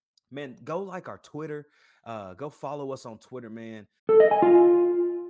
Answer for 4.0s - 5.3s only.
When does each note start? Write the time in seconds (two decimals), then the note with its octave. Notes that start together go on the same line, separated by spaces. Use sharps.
4.09 A4
4.20 D#5
4.31 G#5
4.42 F4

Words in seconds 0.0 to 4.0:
Man, go like our Twitter. Uh, go follow us on Twitter, man.